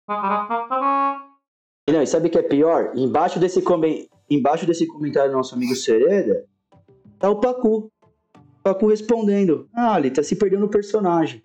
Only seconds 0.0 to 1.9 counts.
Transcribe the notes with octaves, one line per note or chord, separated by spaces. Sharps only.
G#3
G3
G#3
A#3
C4
C#4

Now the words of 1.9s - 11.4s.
E não, e sabe o que é pior? Embaixo desse, comen- Embaixo desse comentário do nosso amigo Sereda, tá o Pacu. Pacu respondendo. Ah, ele tá se perdendo no personagem.